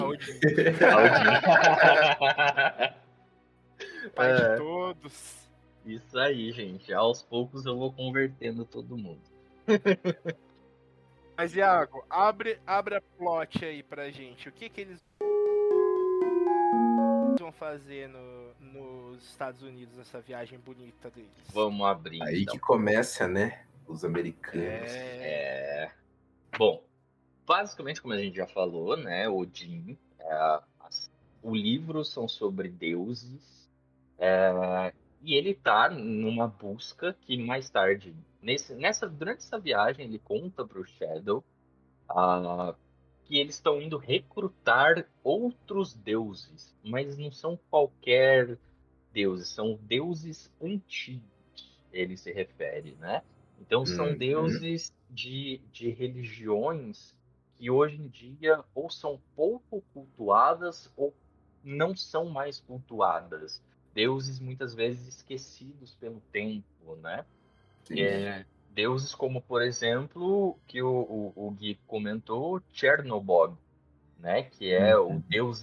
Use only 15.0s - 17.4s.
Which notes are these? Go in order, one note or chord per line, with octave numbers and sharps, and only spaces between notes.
G#4
G#4
F#4
F#4
F4
G#5
A#3
C#5
C4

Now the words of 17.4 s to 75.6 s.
vão fazer no, nos Estados Unidos nessa viagem bonita deles? Vamos abrir. Aí então. que começa, né? Os americanos. É... É... Bom, basicamente, como a gente já falou, né? Odin, é, o livro são sobre deuses. é, e ele tá numa busca que mais tarde, nesse, nessa, durante essa viagem, ele conta pro Shadow ah, que eles estão indo recrutar outros deuses, mas não são qualquer deuses, são deuses antigos, ele se refere, né? Então são Uhum. deuses de, de religiões que hoje em dia ou são pouco cultuadas ou não são mais cultuadas. Deuses muitas vezes esquecidos pelo tempo, né? Sim. É, deuses como, por exemplo, que o, o, o Gui comentou, Chernobyl, né? Que é o deus